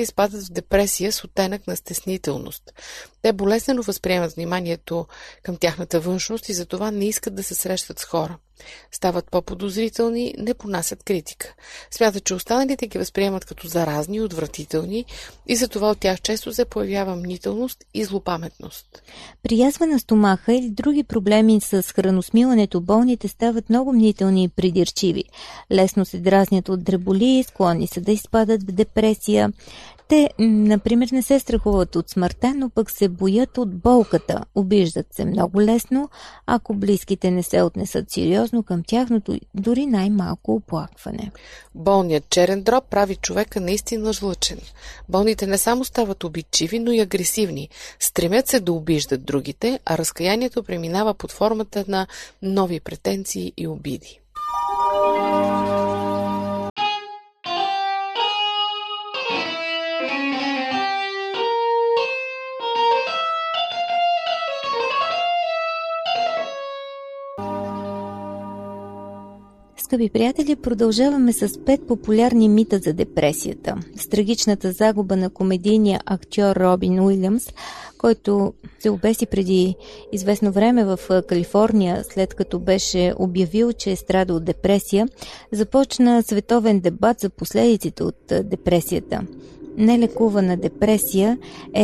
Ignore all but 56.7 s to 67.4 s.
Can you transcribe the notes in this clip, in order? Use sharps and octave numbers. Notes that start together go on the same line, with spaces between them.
G#4
F4
G4
A#4
G#4
C5
A#4
C#4
E4
E4
C4
C#4
C4
C#4
C4
G4
A#4
C5
A#4
A#4
C5
E5
F5
F5
F5
E5
F5
E5
C#5
C#5
A#4
C5
C#5
E5
F5
E5
F5
F5
E5
C#5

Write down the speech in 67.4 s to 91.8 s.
Скъпи приятели, продължаваме с пет популярни мита за депресията. С трагичната загуба на комедийния актьор Робин Уилямс, който се обеси преди известно време в Калифорния, след като беше обявил, че е страда от депресия, започна световен дебат за последиците от депресията. Нелекувана депресия е